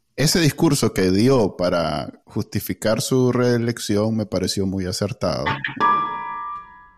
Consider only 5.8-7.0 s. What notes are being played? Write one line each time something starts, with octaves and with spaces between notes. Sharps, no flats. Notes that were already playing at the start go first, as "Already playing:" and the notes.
A#5 B5 D6 G#6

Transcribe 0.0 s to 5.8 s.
ese discurso que dio para justificar su reelección me pareció muy acertado.